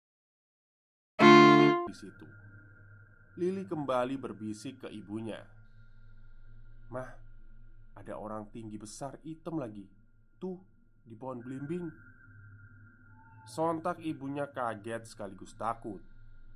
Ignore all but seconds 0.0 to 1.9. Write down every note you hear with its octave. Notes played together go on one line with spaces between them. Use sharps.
D3 A3 F4